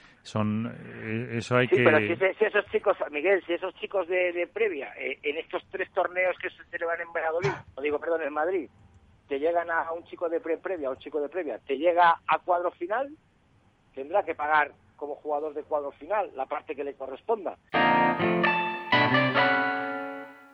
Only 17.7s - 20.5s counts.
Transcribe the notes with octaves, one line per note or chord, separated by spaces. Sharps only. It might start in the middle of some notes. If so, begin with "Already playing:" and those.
F2 D3 A#3 D#4
F3 F#3 A3
D5 A5
B2 A3 D4 B5
C3 D5
C#4 A4 C#5 D#5 F#5 B5